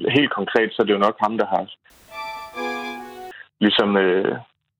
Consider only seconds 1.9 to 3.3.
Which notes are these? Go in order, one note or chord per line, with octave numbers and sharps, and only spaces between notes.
E5 A5 D6
B3 F4 G#4 G#5 D6
F#4